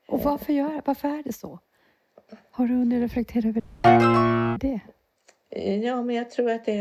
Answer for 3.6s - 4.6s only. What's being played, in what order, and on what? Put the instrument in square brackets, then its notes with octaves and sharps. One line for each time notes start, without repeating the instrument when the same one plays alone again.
[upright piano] A#2 [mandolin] F4 F#4 F#5
[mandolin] C5 D#6 E6
E5 C#6